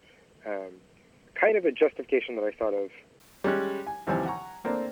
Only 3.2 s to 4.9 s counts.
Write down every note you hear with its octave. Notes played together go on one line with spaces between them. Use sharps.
G3 G#3 C#4 F#6
G#5
D#2 C3 E3 F3 G3 G#5
F#5 G#5 A#5 C#6
A3 A#3 C4 D4